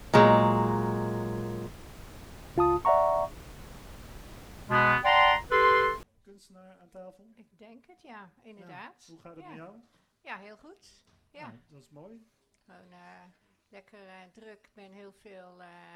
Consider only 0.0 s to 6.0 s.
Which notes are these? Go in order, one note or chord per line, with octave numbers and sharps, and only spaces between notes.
A#2 F#3 G#3
C#2 F4 A5 D#6
D5 E5 F#5 A#5 C#6
B2 G#3 B3
D5 F#5 G5 A5 A#5 C6
G4 A4 B4 C6